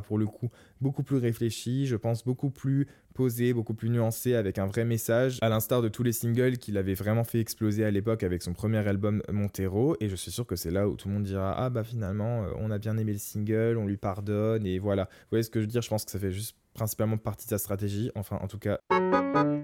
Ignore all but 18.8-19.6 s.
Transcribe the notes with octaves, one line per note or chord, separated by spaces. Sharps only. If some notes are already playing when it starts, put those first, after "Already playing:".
F#3 A4 C#5
C#4 G#4 B4
D3 G#4 B4